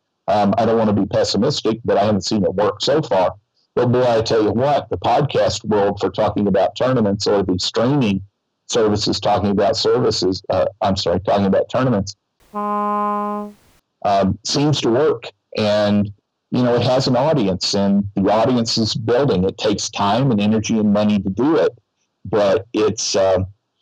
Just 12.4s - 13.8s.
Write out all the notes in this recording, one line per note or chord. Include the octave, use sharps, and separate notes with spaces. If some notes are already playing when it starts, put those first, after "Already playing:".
G#3